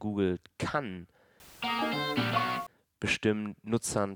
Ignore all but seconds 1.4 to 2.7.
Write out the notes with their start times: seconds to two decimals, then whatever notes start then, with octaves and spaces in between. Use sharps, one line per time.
1.64 A#3 F#5 D#6
1.79 D#4 G#5
1.93 D3 C5
2.17 A#1 G3 B3
2.33 F#3 B3 F5 C#6